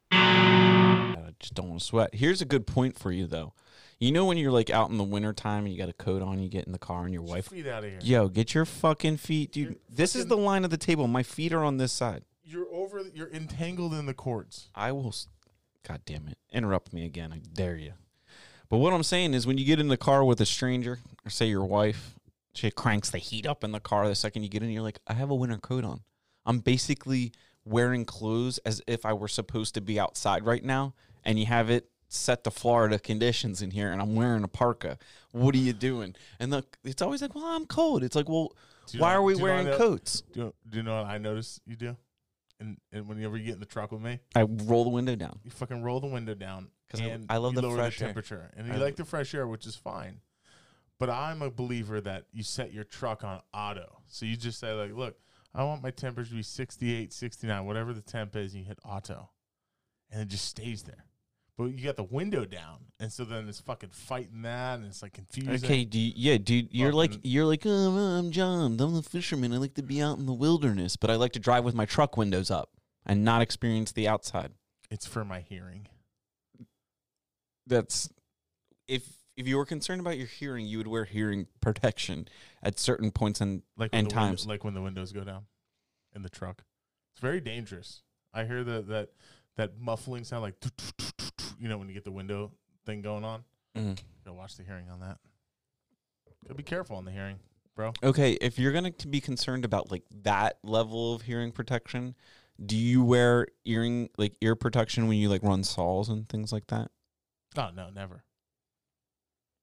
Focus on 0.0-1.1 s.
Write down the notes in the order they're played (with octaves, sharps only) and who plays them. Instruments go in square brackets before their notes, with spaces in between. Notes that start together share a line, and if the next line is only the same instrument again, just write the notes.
[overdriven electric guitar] A#2 F#3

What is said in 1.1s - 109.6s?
I just don't want to sweat. Here's a good point for you though. You know when you're like out in the wintertime and you got a coat on, you get in the car and your Get your wife feet out of here. Yo, get your fucking feet, dude. You're This is the line of the table. My feet are on this side. You're over. You're entangled in the cords. I will. God damn it! Interrupt me again. I dare you. But what I'm saying is, when you get in the car with a stranger, or say your wife, she cranks the heat up in the car. The second you get in, you're like, I have a winter coat on. I'm basically wearing clothes as if I were supposed to be outside right now, and you have it set to Florida conditions in here, and I'm wearing a parka. What are you doing? And the, it's always like, well, I'm cold. It's like, well, why know- are we you know wearing coats? Do you, do you know what I notice you do? And, and whenever you get in the truck with me, I roll the window down. you fucking roll the window down 'Cause I- I love the lower fresh the air. temperature, and I- you like the fresh air, which is fine. But I'm a believer that you set your truck on auto. So you just say like, look, I want my temperature to be 68, 69, whatever the temp is. And you hit auto, and it just stays there. But you got the window down, and so then it's fucking fighting that, and it's like confusing. Okay, do you, yeah, dude, you're like you're like, oh, I'm John, I'm the fisherman. I like to be out in the wilderness, but I like to drive with my truck windows up and not experience the outside. It's for my hearing. That's if if you were concerned about your hearing, you would wear hearing protection at certain points and like and the window- times. like when the windows go down in the truck. It's very dangerous. I hear that that that muffling sound like you know when you get the window thing going on. Mhm. Go watch the hearing on that. Gotta be careful on the hearing, bro. Okay, if you're going to be concerned about like that level of hearing protection, do you wear earring like ear protection when you like run saws and things like that? Oh no, never.